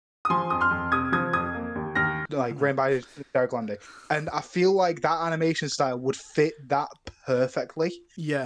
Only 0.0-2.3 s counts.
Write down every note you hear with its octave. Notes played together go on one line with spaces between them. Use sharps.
D#6
F3 G#5 C6
F2 D#6
C6 F6
F2
C3 D#6 G#6
F3 D#6 G#6
F2 D#6 G#6
A#3
D#2
D#2 F6 A#6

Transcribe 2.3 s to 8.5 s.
like written by Derek Landy, and I feel like that animation style would fit that perfectly Yeah.